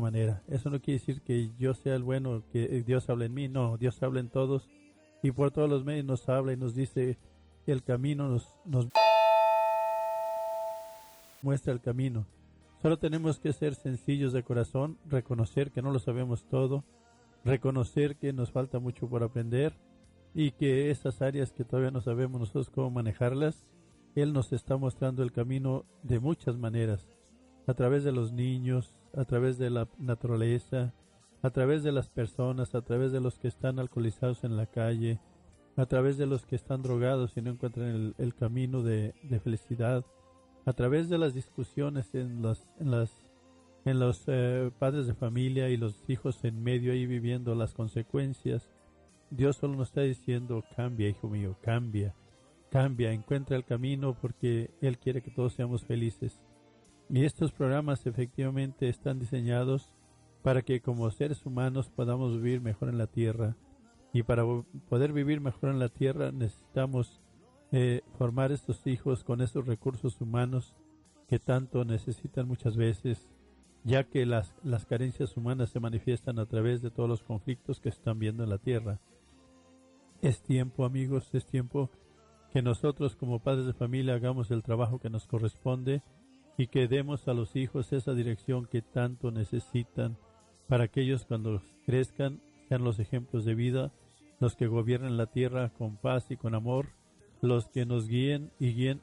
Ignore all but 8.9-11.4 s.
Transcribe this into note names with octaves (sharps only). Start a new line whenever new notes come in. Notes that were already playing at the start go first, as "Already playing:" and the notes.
E5 A5